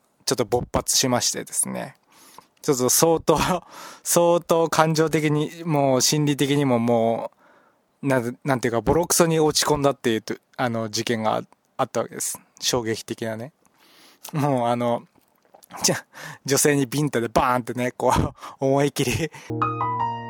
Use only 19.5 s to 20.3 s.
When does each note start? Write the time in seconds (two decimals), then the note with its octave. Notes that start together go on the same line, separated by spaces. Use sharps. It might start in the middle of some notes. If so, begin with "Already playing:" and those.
Already playing: A#2 A#3 D#4
19.62 D#6
19.81 B5
20.00 A#5